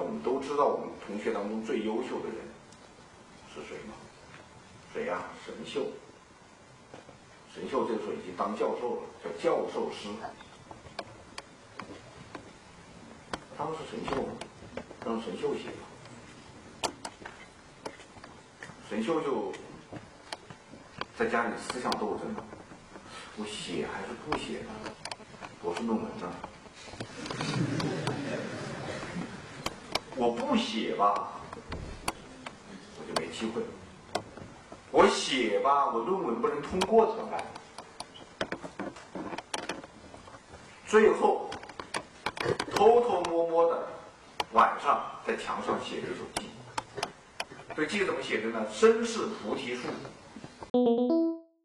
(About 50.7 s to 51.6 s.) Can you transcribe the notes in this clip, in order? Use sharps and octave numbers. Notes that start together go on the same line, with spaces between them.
B3
A#3
B3
E4